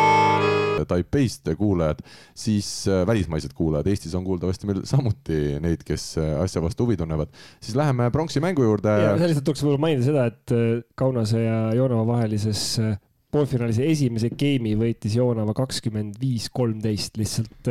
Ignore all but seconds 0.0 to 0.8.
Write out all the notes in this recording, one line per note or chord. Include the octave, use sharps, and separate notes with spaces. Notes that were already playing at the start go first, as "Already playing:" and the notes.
Already playing: G#2 D#3 G3 A4
G#4